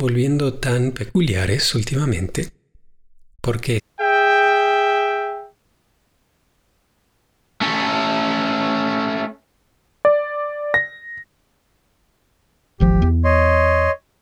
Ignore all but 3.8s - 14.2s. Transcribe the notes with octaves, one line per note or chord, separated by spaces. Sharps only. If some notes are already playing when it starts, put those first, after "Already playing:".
G#4 E5 G5
A3 C#4
D5
A#6
D1 G#1 F3 G4
E2
C#5 D#5 C6